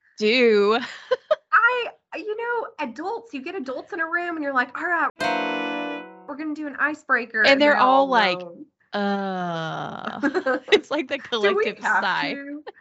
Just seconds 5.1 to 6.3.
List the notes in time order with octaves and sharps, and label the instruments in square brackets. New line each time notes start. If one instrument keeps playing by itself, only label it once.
[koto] F#3 C5 [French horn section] A#3 D4 [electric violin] E4 B4 [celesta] E5 F5